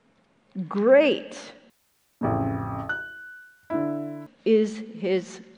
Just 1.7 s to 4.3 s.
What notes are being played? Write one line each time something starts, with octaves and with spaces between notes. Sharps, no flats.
A1 F2 C#3
F#6
D3 E4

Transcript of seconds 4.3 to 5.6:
is his